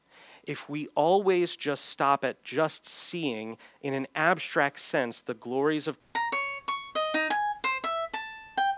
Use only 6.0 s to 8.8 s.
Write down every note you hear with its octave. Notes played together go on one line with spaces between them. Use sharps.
A#5
C#5
C#6
D#5
D#4
G#5
C5
E5
A5
G5